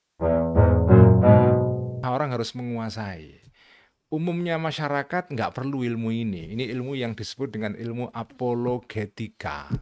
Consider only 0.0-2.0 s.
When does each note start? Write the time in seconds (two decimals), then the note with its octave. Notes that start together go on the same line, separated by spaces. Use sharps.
0.22 E2
0.54 E2 G#2
0.88 F#2 A#2
1.22 G#2 B2